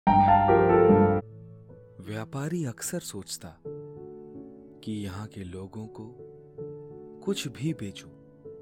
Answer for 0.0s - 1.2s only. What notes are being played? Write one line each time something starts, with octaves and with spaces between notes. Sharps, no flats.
G2 G5 A#5
F5 A5
F3 G4 A#4
F4 A4
G2